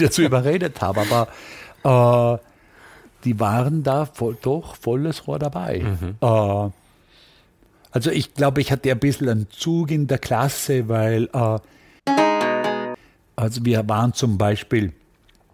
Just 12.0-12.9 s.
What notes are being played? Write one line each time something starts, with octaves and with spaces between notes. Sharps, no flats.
C#4
G#3 D#4
B2
G#3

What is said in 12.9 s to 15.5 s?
also wir waren zum Beispiel,